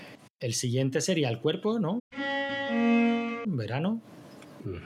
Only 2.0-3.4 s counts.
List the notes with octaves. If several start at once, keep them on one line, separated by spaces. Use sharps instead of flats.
C#4
A#3